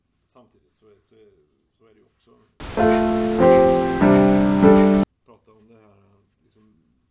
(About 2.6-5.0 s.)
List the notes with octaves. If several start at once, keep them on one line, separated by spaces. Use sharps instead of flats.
A3 F4 A4
F3 C4 G4 C5
C3 G3 D4
G3 D4 A4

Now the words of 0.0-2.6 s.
Samtidigt så är, så är, så är det ju också,